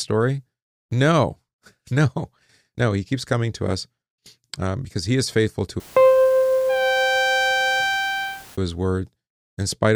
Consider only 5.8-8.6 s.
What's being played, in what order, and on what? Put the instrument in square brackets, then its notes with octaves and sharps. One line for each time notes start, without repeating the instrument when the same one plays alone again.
[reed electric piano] C5
[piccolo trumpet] G5